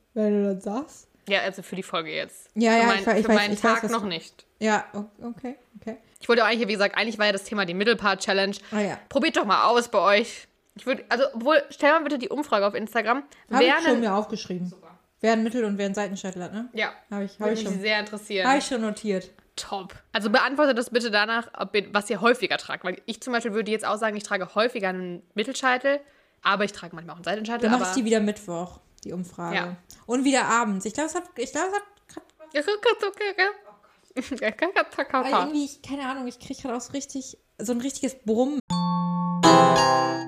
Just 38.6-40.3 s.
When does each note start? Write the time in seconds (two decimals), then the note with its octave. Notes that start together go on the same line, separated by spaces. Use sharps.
38.70 F3 A5 C#6
39.43 C3 E3 E4 G#4 C5 G5 C6
39.76 G#5 A#5